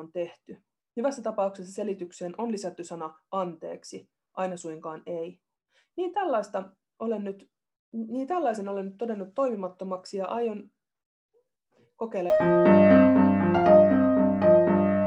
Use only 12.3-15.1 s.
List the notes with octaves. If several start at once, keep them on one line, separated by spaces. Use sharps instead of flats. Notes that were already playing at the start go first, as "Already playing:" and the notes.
Already playing: D#5
F3
G2
C4
G2
F3
F5
G2 D#5
C4
G2
F3 D#5
G2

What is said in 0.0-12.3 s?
on tehty. Hyvässä tapauksessa selitykseen on lisätty sana anteeksi, aina suinkaan ei. Niin tällaista olen nyt, niin tällaisen olen nyt todennut toimimattomaksi ja aion kokeilla